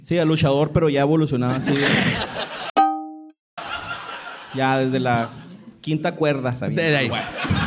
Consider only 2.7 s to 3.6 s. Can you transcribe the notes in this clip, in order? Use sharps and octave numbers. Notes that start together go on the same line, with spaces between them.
D#4 G5